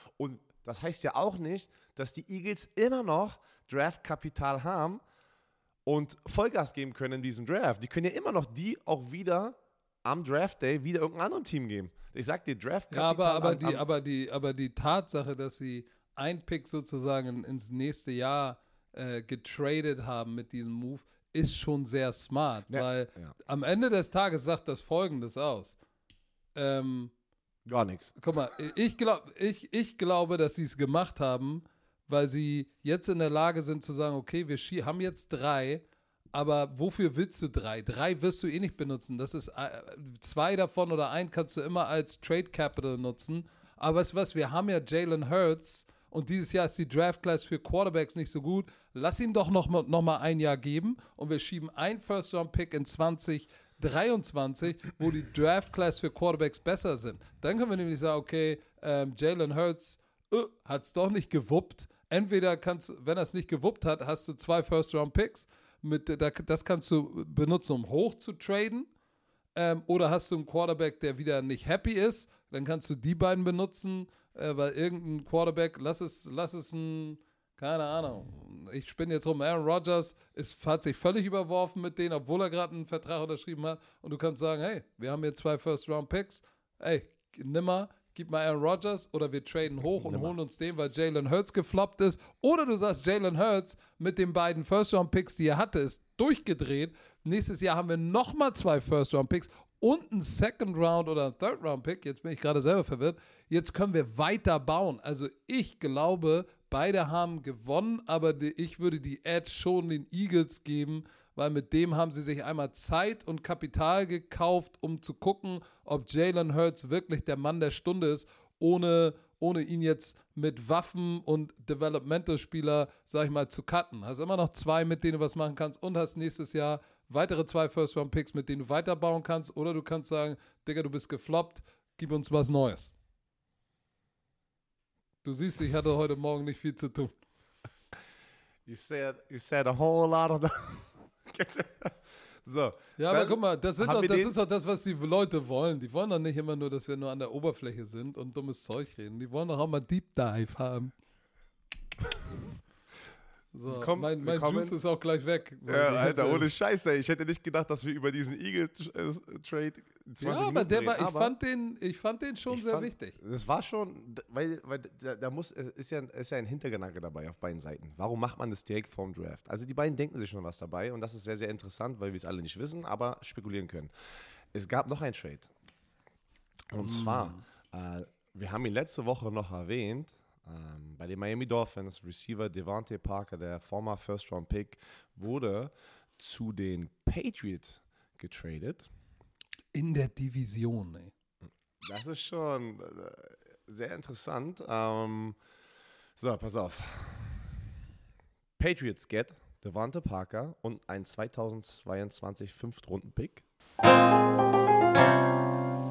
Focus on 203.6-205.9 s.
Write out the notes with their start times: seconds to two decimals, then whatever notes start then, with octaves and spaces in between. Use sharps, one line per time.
203.79 G5
203.83 A#2 G#3 C4 F4 F5
204.11 G#4 G#5
204.39 G4 G5
204.53 G4 G5
204.67 G#4 G#5
204.81 F4 F5
204.95 C3 G3 C#4